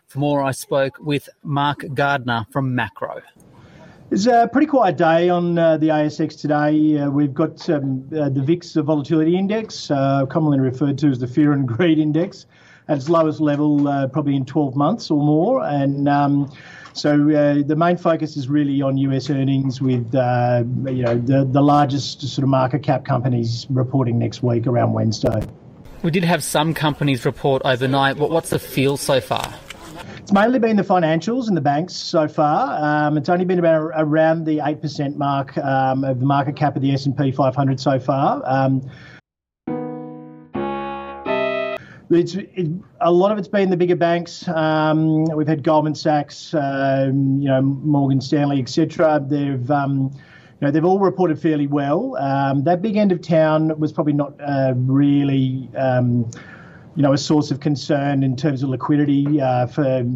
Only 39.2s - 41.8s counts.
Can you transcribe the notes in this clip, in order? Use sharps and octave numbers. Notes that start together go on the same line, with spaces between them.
D#3 B3
C#2 C#4
C3 G3 D#5 E5 A5